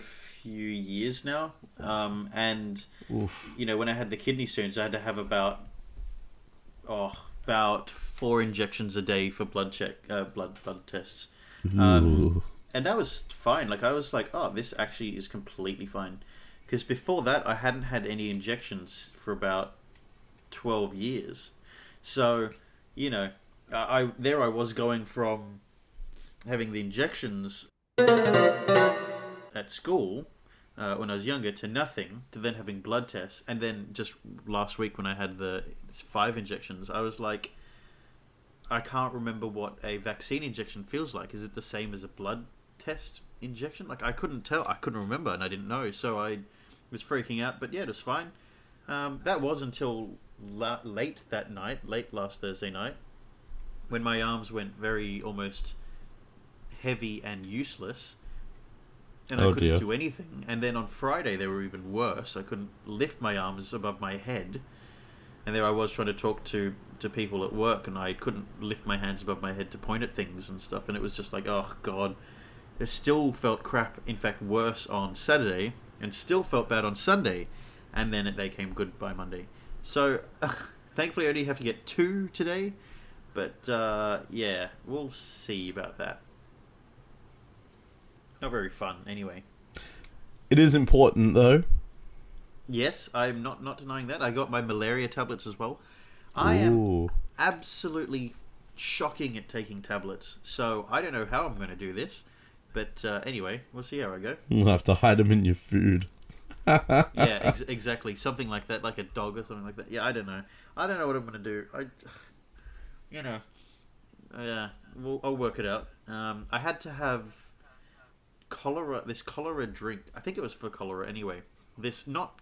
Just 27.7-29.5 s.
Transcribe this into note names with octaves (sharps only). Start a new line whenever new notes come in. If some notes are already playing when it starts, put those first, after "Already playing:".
B3
A#3
A3
G#3
F3 G3
G3
E3 F#3